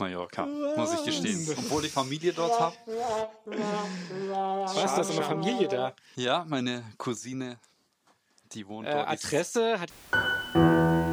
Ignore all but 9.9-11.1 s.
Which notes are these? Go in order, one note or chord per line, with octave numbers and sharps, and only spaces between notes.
F#6
E2